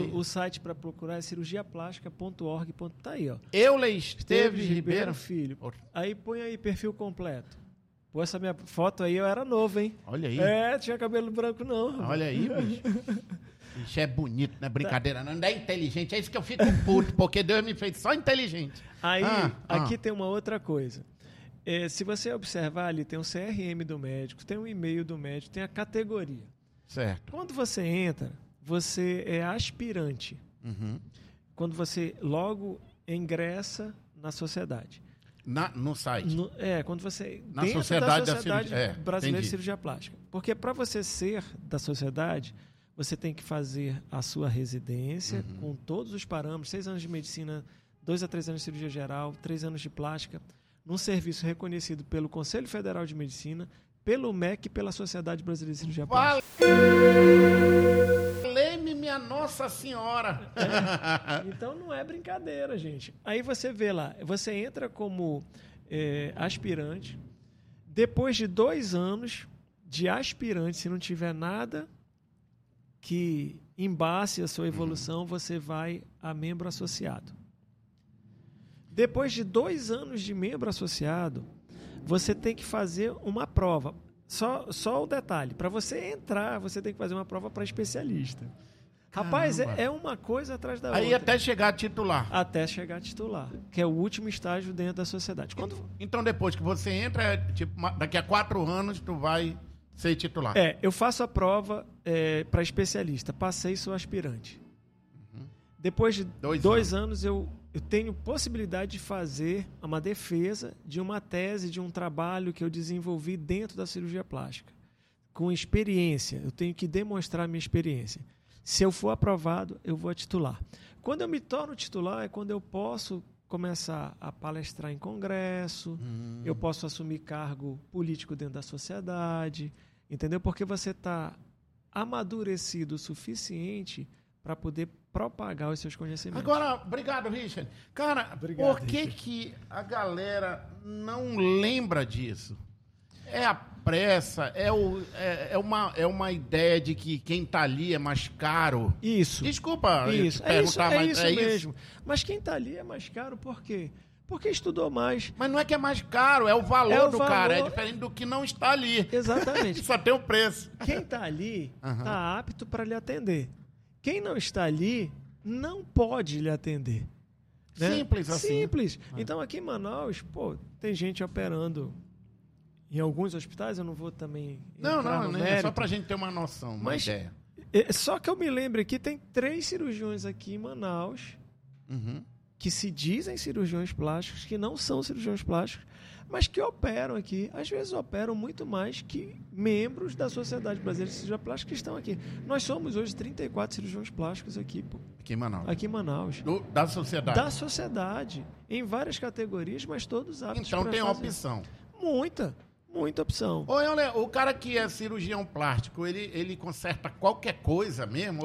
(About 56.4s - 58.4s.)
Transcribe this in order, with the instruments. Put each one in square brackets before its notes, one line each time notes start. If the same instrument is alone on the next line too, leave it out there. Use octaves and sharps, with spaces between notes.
[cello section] F#2 A#3 F4 [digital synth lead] B4